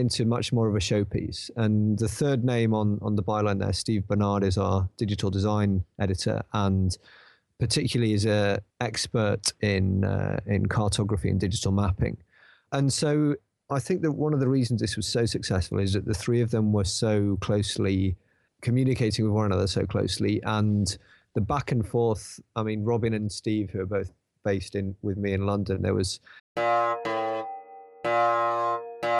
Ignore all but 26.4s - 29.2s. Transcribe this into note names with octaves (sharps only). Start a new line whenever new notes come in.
A#2
A2
A#2
A#2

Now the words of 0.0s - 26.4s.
into much more of a showpiece. And the third name on, on the byline there, Steve Bernard, is our digital design editor. And particularly is a expert in uh, in cartography and digital mapping. And so I think that one of the reasons this was so successful is that the three of them were so closely communicating with one another so closely and the back and forth i mean robin and steve who are both based in with me in london there was